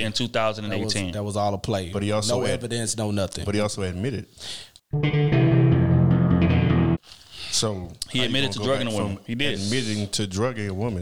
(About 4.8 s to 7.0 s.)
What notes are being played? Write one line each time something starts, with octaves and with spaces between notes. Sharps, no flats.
D3
D3
D3
C3 E3
C3
F2
C3
F2
F2
E3
B2 D3
E2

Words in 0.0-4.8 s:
in That was, 2018. that was all a play. But he also no had- evidence, no nothing. But he also admitted.